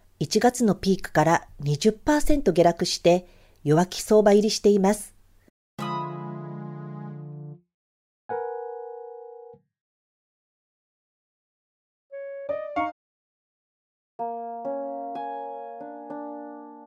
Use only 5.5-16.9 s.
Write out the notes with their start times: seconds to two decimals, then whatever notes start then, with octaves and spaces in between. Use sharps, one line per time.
5.79 D3 F3 G#3 F4 E5 B5 D#6
8.29 A#4 B4 F#5 G#5
12.12 C#5
12.49 D5 D#5
12.76 D#4 F5 A#5 C#6
14.19 A#3
14.65 C#4
15.15 G#5
15.80 D4
16.10 D4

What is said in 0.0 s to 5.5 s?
1月のピークから20%下落して 弱気相場入りしています。